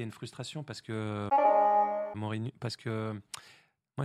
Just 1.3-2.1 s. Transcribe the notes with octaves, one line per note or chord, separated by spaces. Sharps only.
C#4
D4
G#3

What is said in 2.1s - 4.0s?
Mourinho, parce que moi